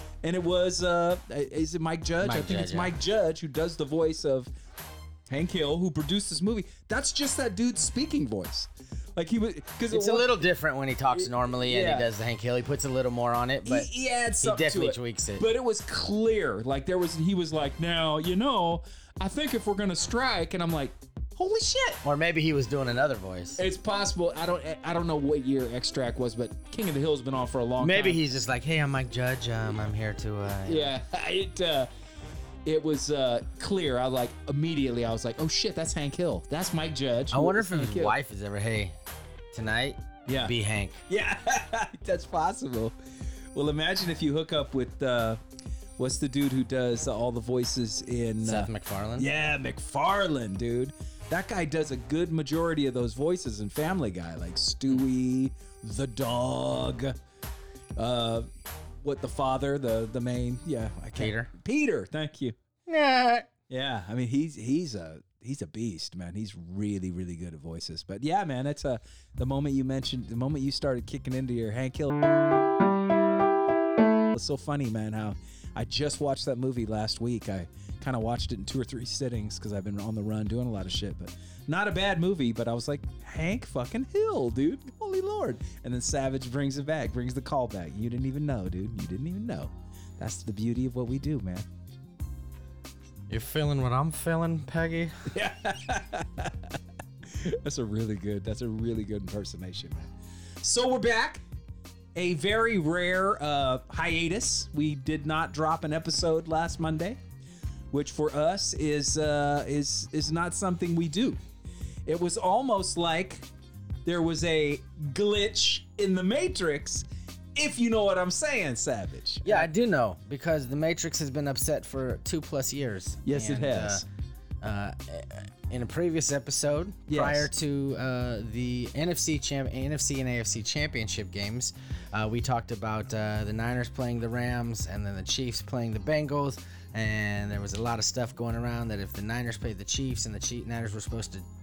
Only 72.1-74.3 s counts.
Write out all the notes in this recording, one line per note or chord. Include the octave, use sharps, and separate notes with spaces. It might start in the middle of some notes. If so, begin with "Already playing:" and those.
Already playing: D3
E4
G4
G3
E4
G4
E4
A3